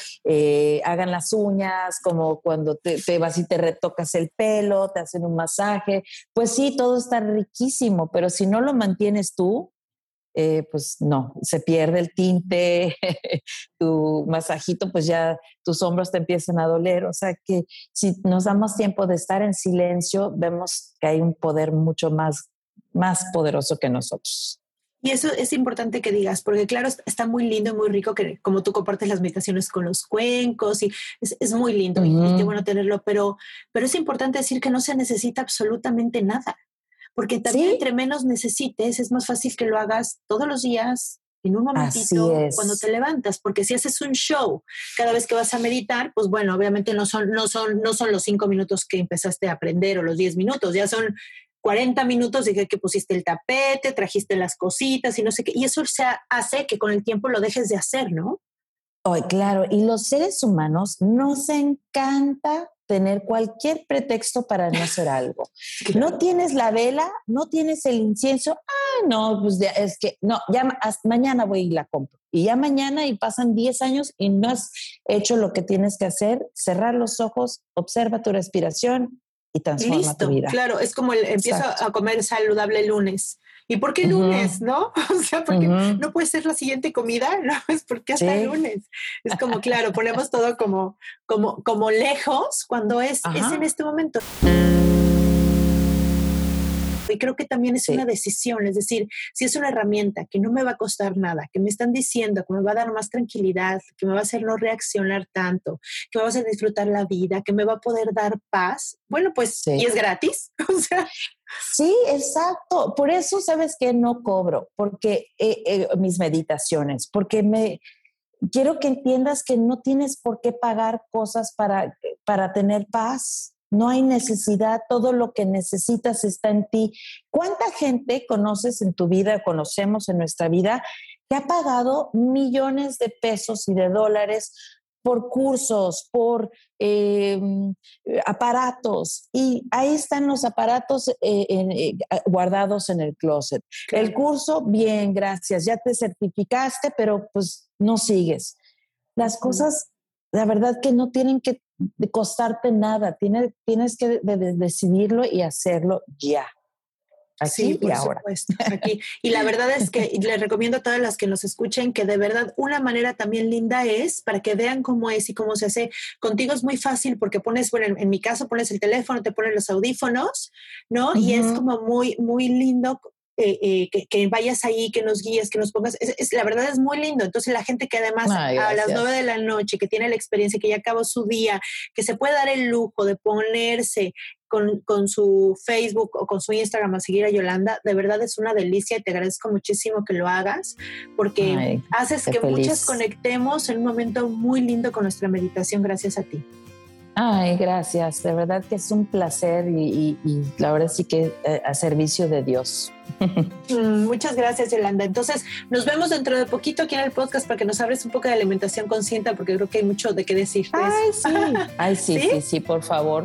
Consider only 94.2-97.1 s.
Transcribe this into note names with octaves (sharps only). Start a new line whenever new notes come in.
C#2 C#3 F3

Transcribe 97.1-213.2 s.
Y creo que también es una decisión, es decir, si es una herramienta que no me va a costar nada, que me están diciendo que me va a dar más tranquilidad, que me va a hacer no reaccionar tanto, que me va a hacer disfrutar la vida, que me va a poder dar paz, bueno, pues, y es gratis, o sea. Sí, exacto. Por eso, ¿sabes que No cobro, porque eh, eh, mis meditaciones, porque me quiero que entiendas que no tienes por qué pagar cosas para, para tener paz. No hay necesidad, todo lo que necesitas está en ti. ¿Cuánta gente conoces en tu vida, conocemos en nuestra vida, que ha pagado millones de pesos y de dólares por cursos, por em, aparatos. Y ahí están los aparatos eh, eh, guardados en el closet. El curso, bien, gracias, ya te certificaste, pero pues no sigues. Las cosas, la verdad que no tienen que costarte nada, tienes, tienes que decidirlo y hacerlo ya sí, por Supuesto, aquí. Y la verdad es que les recomiendo a todas las que nos escuchen que de verdad una manera también linda es para que vean cómo es y cómo se hace. Contigo es muy fácil porque pones, bueno, en, mi caso pones el teléfono, te pones los audífonos, ¿no? Y es como muy, muy lindo eh, eh, que, vayas ahí, que nos guíes, que nos pongas. Es, la verdad es muy lindo. Entonces, la gente que además a las nueve de la noche, que tiene la experiencia, que ya acabó su día, que se puede dar el lujo de ponerse con, con, su Facebook o con su Instagram a seguir a Yolanda, de verdad es una delicia y te agradezco muchísimo que lo hagas porque haces que muchas conectemos en un momento muy lindo con nuestra meditación gracias a ti. Ay, gracias. De verdad que es un placer y, la verdad sí que eh, a servicio de Dios. Mm, muchas gracias, Yolanda. Entonces, nos vemos dentro de poquito aquí en el podcast para que nos hables un poco de alimentación consciente, porque creo que hay mucho de qué decir. Ay, sí. Ay, sí, sí, sí, por favor.